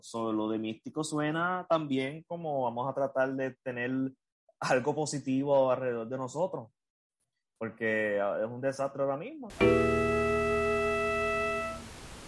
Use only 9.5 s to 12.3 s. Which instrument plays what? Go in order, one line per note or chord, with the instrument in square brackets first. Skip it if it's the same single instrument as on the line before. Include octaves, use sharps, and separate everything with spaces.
[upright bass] D#2 A#2 [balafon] E4 G4 B4 [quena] G#4 [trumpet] E5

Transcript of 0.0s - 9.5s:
Sobre lo de Místico suena también como vamos a tratar de tener algo positivo alrededor de nosotros, porque ah, es un desastre ahora mismo,